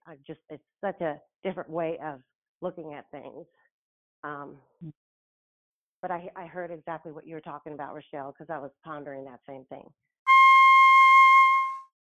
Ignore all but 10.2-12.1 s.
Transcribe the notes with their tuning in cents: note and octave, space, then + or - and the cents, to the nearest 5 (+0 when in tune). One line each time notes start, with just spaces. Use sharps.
C6 +35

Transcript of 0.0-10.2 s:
I just it's such a different way of looking at things. Um, but I I heard exactly what you were talking about, Rochelle, because I was pondering that same thing.